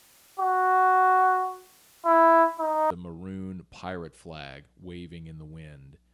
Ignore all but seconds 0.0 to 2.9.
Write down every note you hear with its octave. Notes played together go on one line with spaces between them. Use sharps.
F#4
E4
D#4